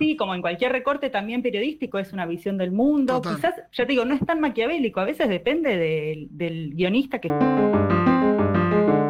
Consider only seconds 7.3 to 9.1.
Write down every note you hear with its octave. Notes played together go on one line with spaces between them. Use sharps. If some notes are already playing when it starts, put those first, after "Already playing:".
Already playing: D3
C4
G#3
G2
F3
C4
G#3
G2
F3
G#3
D3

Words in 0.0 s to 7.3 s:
sí, como en cualquier recorte también periodístico, es una visión del mundo. Total. Quizás, ya te digo, no es tan maquiavélico, a veces depende del, del guionista que